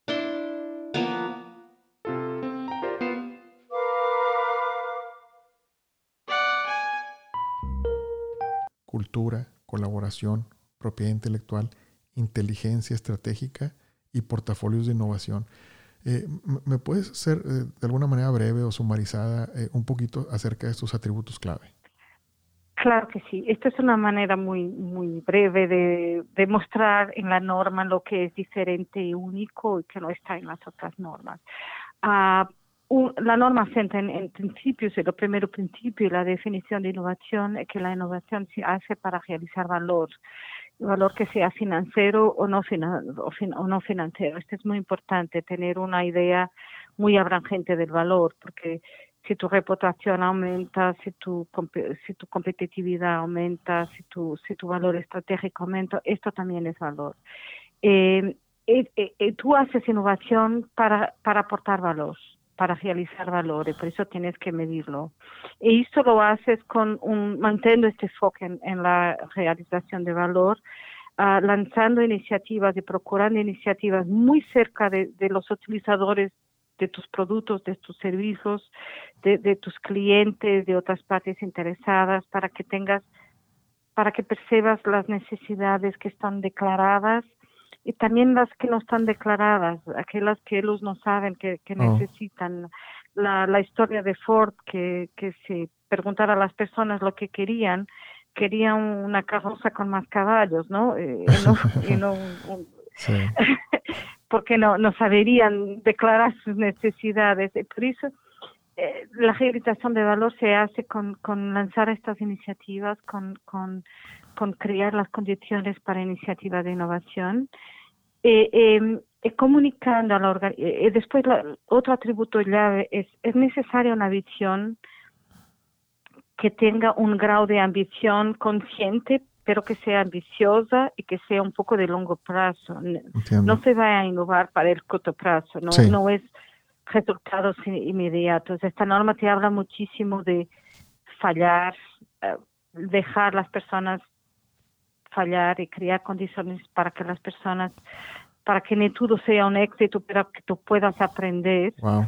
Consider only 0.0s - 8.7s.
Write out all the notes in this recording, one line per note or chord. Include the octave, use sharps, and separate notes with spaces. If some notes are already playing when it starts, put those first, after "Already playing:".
D4 E4 C6
F3 A#3 B3
C3 F4 A4
C4
G5 A#5
F4 G4 A#4 C5 D5
B3 F4 C7 E7
A#4 B4 F5 D6
D5 F#5
G#5
B5
C2
A#4
G5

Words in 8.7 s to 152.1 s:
cultura, colaboración, propiedad intelectual, inteligencia estratégica y portafolios de innovación. Eh, ¿Me puedes ser eh, de alguna manera breve o sumarizada un poquito acerca de estos atributos clave? Claro que sí. Esto es una manera muy muy breve de, de mostrar en la norma lo que es diferente y único y que no está en las otras normas. Uh, la norma centra en, principios, y el primer principio, la definición de innovación es que la innovación se hace para realizar valor. valor que sea financiero o no, o, no financiero. Esto es muy importante, tener una idea muy abrangente del valor, porque si tu reputación aumenta, si tu, si tu competitividad aumenta, si tu, si tu valor estratégico aumenta, esto también es valor. Eh, eh, eh, tú haces innovación para, para aportar valor para realizar valor y por eso tienes que medirlo. Y esto lo haces con un, manteniendo este foco en, la realización de valor, ah, lanzando iniciativas y procurando iniciativas muy cerca de, los utilizadores de tus productos, de tus servicios, de, de, tus clientes, de otras partes interesadas, para que tengas, para que percebas las necesidades que están declaradas y también las que no están declaradas, aquellas que ellos no saben que, que oh. necesitan. La, la historia de Ford, que, que si preguntara a las personas lo que querían, querían una carroza con más caballos, ¿no? Eh, y no, porque no, no saberían declarar sus necesidades. Por eso, eh, la rehabilitación de valor se hace con, con lanzar estas iniciativas, con, con con crear las condiciones para iniciativas de innovación, eh, em, comunicando a la eh, después otro atributo llave es, es necesaria una visión que tenga un grado de ambición consciente, pero que sea ambiciosa y que sea un poco de largo plazo. No se va a innovar para el corto plazo, no, no es resultados inmediatos. Esta norma te habla muchísimo de fallar, eh, dejar las personas fallar y crear condiciones para que las personas, para que ni todo sea un éxito, pero que tú puedas aprender